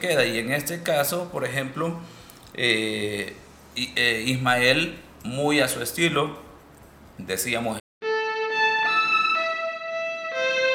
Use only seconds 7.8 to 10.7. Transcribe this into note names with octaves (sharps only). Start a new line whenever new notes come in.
A4
A5
E6
E5
E5
C5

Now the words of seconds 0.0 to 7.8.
queda. Y en este caso, por ejemplo, eh, eh, Ismael, muy a su estilo, decíamos